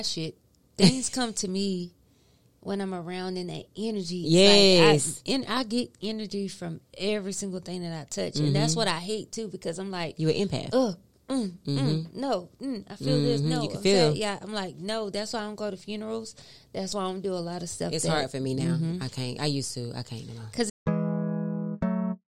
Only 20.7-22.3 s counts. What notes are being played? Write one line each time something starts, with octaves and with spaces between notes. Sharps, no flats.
E3 G#3
F#3 A3